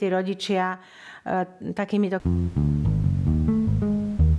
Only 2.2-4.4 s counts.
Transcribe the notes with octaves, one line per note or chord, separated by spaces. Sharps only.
F2
D2
G#1
F#1
D#2
A3
G#1
G#3
D#2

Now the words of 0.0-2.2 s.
tí rodičia takýmito